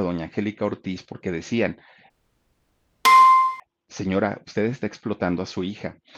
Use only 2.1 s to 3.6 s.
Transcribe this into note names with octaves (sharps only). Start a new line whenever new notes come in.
C6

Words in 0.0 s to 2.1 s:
doña Angélica Ortiz porque decían,